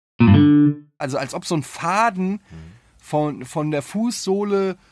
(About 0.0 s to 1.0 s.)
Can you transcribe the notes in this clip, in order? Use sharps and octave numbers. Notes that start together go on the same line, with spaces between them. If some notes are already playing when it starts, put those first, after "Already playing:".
A#2
G2
D3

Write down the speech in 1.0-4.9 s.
Also als ob so ein Faden von, von der Fußsohle